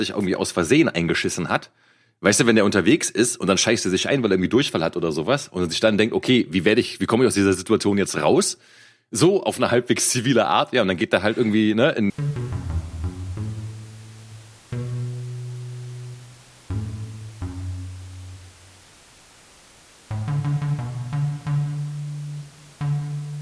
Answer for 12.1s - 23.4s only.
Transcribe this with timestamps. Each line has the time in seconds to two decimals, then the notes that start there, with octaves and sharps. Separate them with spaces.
12.18 D3
12.36 B2
12.52 F#2
12.69 E2
13.03 F#2
13.37 A2
14.72 B2
16.70 F#2
16.74 A2
17.42 F#2
20.11 A2
20.28 D3
20.44 D3
20.62 D3
20.79 B2
21.13 D3
21.46 D3
22.81 D3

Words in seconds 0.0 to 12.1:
sich irgendwie aus Versehen eingeschissen hat. Weißt du, wenn der unterwegs ist und dann scheißt er sich ein, weil er irgendwie Durchfall hat oder sowas und sich dann denkt, okay, wie werde ich, wie komme ich aus dieser Situation jetzt raus? So, auf eine halbwegs zivile Art, ja, und dann geht er halt irgendwie, ne, in